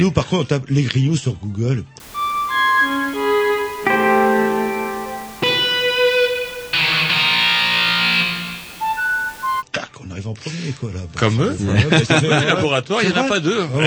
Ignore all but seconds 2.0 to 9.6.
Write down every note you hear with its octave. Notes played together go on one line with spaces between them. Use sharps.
D6
C6 G#6
C#4
G#4 B5
A3 G4 C5
B4
D#3 E3
F3 A#4
A5
F#6
C6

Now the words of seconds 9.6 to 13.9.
Tac, on arrive en premier, quoi, là. Bah, Comme eux. Ouais, bah, c'est- Le laboratoire, il n'y en a pas deux.